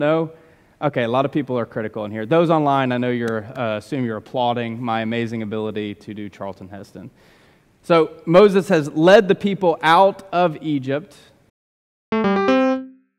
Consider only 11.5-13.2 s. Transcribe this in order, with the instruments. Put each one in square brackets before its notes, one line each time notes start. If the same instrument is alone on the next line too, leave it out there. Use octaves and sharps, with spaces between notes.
[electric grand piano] A3
G3
G4
C4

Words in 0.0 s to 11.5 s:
No? Okay, a lot of people are critical in here. Those online, I know you're, uh, assume you're applauding my amazing ability to do Charlton Heston. So Moses has led the people out of Egypt.